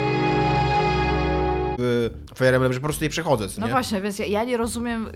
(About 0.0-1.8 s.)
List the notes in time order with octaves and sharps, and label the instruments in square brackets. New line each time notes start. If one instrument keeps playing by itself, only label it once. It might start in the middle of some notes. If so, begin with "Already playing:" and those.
Already playing: [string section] C2 C3 D#3 F#3 G#4
C2 C3 D#3 F#3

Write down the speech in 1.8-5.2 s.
w Fire Emblem, że po prostu je przechodzę, No właśnie, więc ja, ja, nie rozumiem,